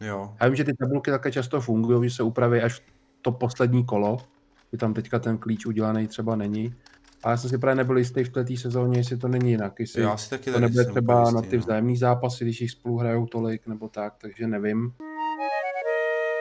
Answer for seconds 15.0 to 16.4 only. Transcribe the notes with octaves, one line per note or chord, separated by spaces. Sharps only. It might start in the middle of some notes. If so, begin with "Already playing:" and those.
Already playing: D#4
A#5
C#5 G#5
D#5
F#5
F#5
A#4 D#5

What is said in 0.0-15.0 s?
Jo. Já vím, že ty tabulky také často fungují, že se upraví až to poslední kolo, že tam teďka ten klíč udělaný třeba není. A já jsem si právě nebyl jistý v této sezóně, jestli to není jinak. Jestli já si taky to nebude třeba jistý, na ty no. vzájemné zápasy, když jich spolu hrajou tolik nebo tak, takže nevím.